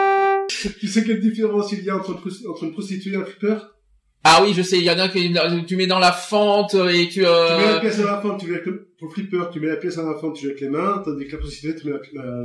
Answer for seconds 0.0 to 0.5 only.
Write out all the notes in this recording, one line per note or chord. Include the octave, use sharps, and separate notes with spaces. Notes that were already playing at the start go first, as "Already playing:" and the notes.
Already playing: G4